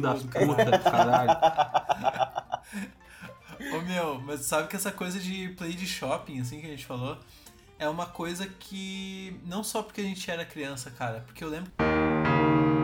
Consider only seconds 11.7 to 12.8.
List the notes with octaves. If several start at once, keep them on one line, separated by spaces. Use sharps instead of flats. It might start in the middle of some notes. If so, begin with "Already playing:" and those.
D#2 D#3
D#2
C#3
D#3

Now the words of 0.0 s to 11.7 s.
Filho das cara. putas, caralho. Ô meu, mas sabe que essa coisa de play de shopping, assim que a gente falou, é uma coisa que não só porque a gente era criança, cara, porque eu lembro